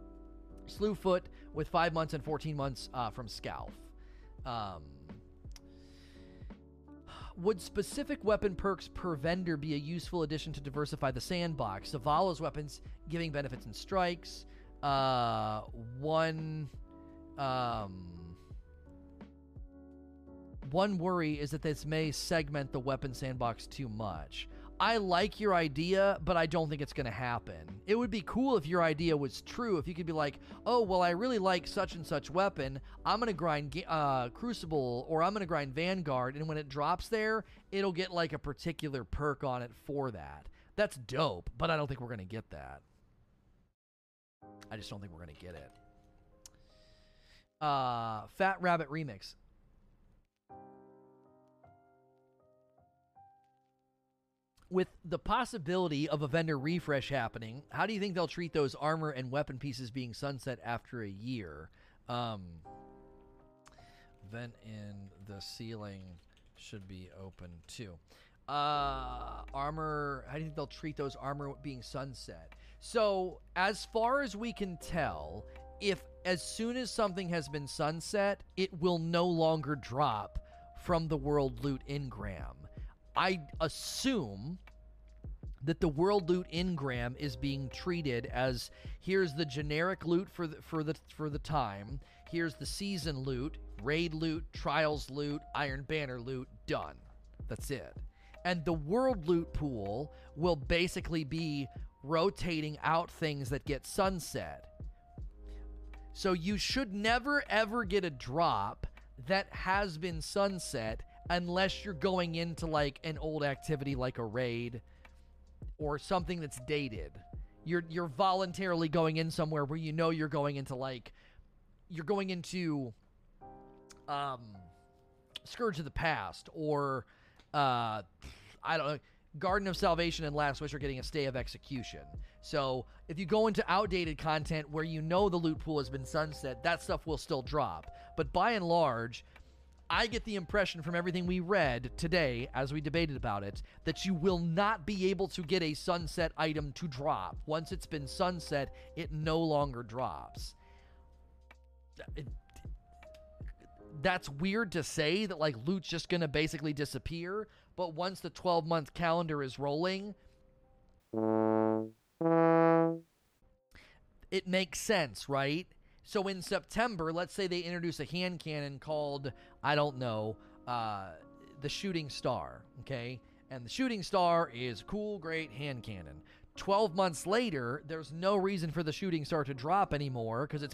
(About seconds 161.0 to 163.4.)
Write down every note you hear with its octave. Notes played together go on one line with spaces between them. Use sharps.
A2
E3